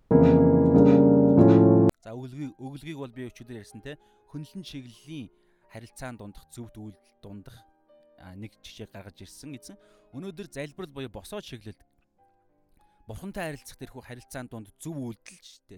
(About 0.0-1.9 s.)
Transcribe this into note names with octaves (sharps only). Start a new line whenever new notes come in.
F2 C#3 E3 A#3 E4
C#3 G3 A#3 D4
A2 F3 A3 C#4